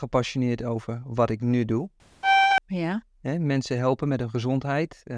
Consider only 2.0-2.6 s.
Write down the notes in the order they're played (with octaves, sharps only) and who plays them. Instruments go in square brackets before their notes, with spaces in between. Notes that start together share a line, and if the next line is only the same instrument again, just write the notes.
[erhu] G5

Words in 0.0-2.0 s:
gepassioneerd over wat ik nu doe.